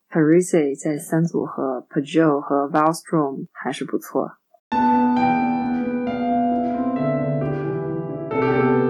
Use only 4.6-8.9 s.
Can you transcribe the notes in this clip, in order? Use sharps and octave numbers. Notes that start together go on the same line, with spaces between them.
B3 A5
B3
E3 G5
B3
B3
B3
B3 F5
B3
E4
C4
D3 E5
D3
E4 G4
E3
E3
E4
C3 A4
G4
B3 A4